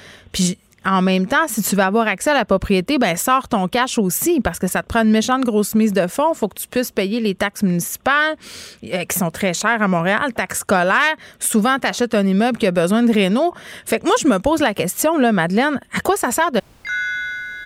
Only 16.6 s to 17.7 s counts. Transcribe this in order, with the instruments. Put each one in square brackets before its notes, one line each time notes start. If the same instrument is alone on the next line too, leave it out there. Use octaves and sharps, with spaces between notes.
[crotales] F#6 G#6 C7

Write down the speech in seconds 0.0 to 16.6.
Puis en même temps, si tu veux avoir accès à la propriété, ben sors ton cash aussi parce que ça te prend une méchante grosse mise de fonds. Faut que tu puisses payer les taxes municipales euh, qui sont très chères à Montréal, taxes scolaires. Souvent, tu achètes un immeuble qui a besoin de réno. Fait que moi, je me pose la question, là, Madeleine, à quoi ça sert de